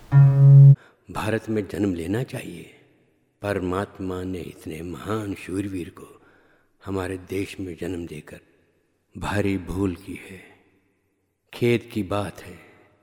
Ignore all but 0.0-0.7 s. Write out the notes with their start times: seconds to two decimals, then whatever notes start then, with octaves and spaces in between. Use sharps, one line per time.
0.12 C#3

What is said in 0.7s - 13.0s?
भारत में जन्म लेना चाहिए? परमात्मा ने इतने महान शूरवीर को हमारे देश में जन्म देकर भारी भूल की है। खेद की बात है